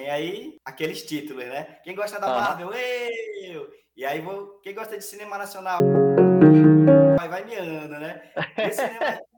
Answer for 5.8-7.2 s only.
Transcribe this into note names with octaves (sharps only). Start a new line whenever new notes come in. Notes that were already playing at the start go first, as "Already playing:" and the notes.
Already playing: C#3 F#3
C#3
F#3
D#3
D#3
C#4